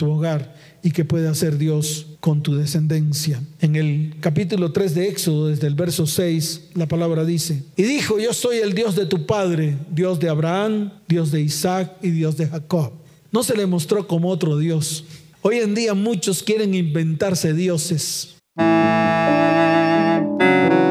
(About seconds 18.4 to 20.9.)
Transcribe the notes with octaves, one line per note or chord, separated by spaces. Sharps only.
A2 E3
A2
A2
D4
D4
D4
G#3
D4
C#3 F#3
E3
F#3